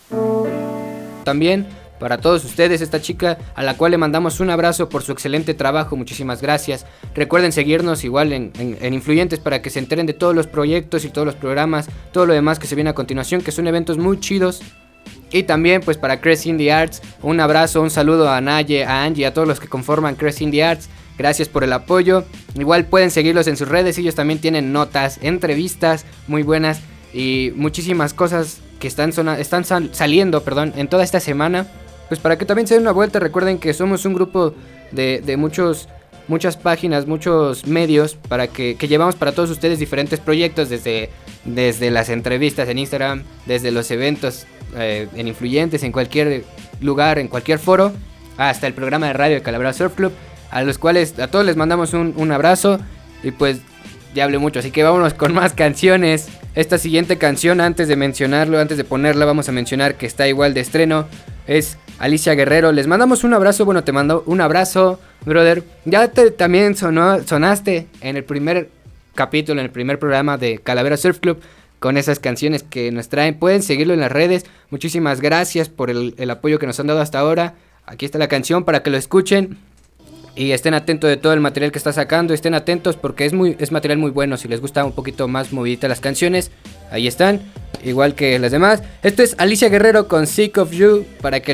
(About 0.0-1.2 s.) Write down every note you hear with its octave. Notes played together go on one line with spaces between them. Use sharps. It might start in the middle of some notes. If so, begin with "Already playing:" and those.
B2 A3
F#3 A3 D4